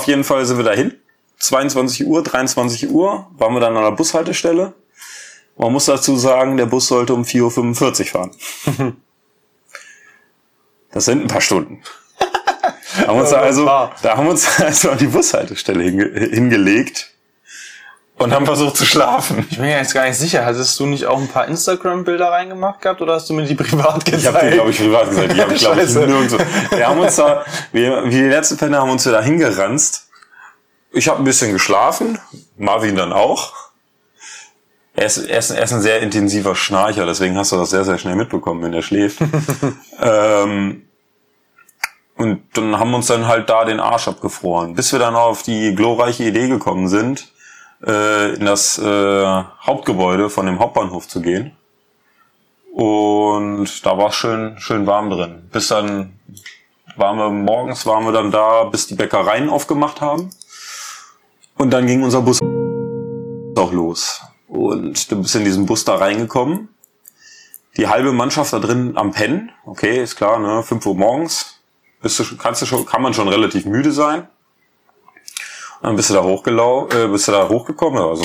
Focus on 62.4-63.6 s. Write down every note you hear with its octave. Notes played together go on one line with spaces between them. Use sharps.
C3 F3 G#3 C4 A#4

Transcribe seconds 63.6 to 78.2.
auch los. Und du bist in diesen Bus da reingekommen. Die halbe Mannschaft da drin am Pennen. Okay, ist klar, ne? 5 Uhr morgens. Bist du, kannst du schon, kann man schon relativ müde sein. Dann bist du da hochgelau, äh, bist du da hochgekommen, also